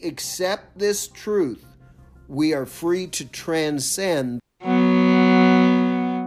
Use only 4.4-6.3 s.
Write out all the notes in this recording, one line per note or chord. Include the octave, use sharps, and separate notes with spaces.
F#3 B3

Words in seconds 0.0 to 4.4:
accept this truth, we are free to transcend